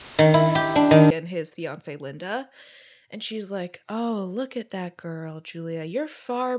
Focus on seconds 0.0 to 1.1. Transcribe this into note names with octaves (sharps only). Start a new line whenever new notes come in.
D#3
E4
G4
D4
D#3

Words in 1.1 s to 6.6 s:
and his fiance Linda. And she's like, Oh, look at that girl, Julia. You're far